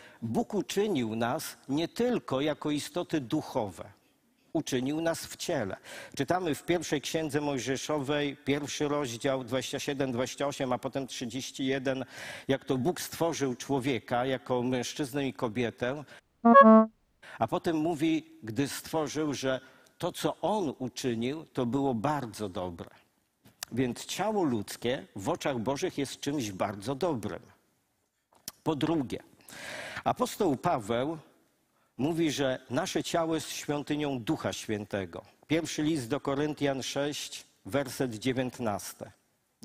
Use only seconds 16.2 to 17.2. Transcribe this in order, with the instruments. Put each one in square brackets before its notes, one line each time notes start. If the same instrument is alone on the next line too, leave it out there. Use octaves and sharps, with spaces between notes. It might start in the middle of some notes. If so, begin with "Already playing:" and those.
[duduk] A#3
C#5
A3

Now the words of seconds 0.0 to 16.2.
Bóg uczynił nas nie tylko jako istoty duchowe, uczynił nas w ciele. Czytamy w pierwszej księdze Mojżeszowej, pierwszy rozdział 27-28, a potem 31, jak to Bóg stworzył człowieka jako mężczyznę i kobietę,